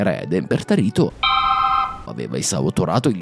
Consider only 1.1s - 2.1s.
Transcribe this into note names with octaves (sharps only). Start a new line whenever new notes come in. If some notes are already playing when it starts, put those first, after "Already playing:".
G5 C6 D#6 E6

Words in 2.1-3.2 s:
aveva esautorato il